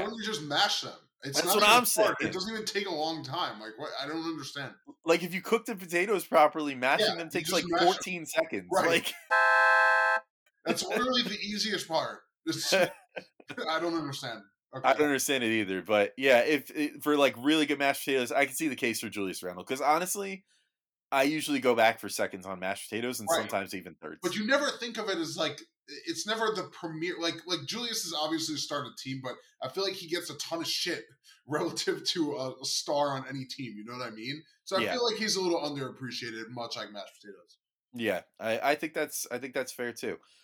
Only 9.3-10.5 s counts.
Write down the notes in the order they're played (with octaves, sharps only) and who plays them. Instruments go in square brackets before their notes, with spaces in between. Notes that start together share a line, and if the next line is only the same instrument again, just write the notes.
[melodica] C5 E5 G#5 A5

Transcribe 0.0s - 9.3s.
wouldn't you just mash them? It's That's what I'm saying. It doesn't even take a long time. Like what? I don't understand. Like if you cook the potatoes properly, mashing Yeah, them takes like mash 'em. 14 seconds. Right. Like